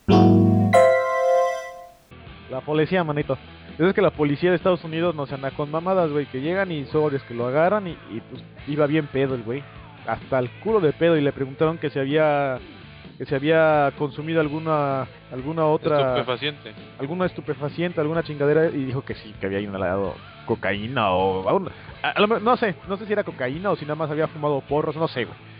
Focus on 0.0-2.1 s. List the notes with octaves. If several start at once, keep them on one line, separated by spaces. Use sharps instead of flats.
G#2 F#3 G#3 A#3 E4 F#4
C5 E5 F5 C6 B6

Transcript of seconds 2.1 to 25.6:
la policía, manito. Es que la policía de Estados Unidos no se anda con mamadas, güey, que llegan y sobres que lo agarran y, y, pues iba bien pedo el güey. Hasta el culo de pedo y le preguntaron que se había que se había consumido alguna alguna otra Estupefaciente. alguna estupefaciente, alguna chingadera y dijo que sí, que había inhalado cocaína o aún- a- a no sé, no sé si era cocaína o si nada más había fumado porros, no sé, güey.